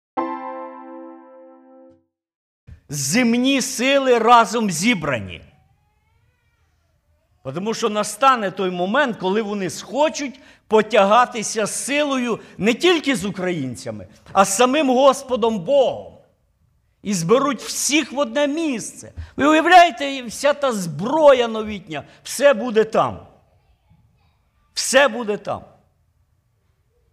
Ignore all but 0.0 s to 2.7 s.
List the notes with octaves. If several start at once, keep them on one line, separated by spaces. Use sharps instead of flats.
C4 E4 G5 A5 B5 C6